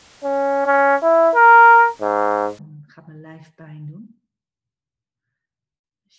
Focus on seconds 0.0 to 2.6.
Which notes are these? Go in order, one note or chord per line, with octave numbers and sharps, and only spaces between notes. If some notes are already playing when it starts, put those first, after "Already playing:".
C#4
C#4
E4
A#4
G#2